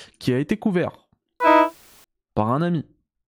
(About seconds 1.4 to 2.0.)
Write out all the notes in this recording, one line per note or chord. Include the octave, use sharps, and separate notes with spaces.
D#4 E4 B4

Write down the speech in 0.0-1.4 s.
qui a été couvert